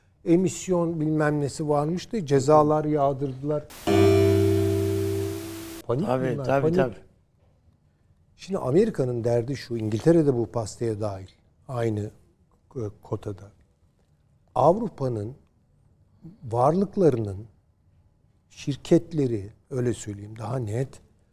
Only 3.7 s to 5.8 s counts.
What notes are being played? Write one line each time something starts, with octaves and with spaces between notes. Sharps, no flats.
G2 E4